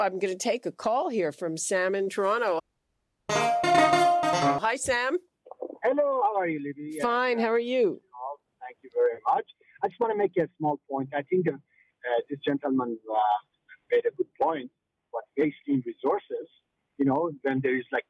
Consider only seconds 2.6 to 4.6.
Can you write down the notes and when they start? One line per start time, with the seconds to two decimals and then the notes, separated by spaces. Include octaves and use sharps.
3.29 G#3
3.35 A#3
3.64 F4
3.74 F4
3.78 D#4
3.93 F4
4.23 D#4
4.33 F3
4.42 C#3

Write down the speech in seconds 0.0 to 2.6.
I'm going to take a call here from Sam in Toronto.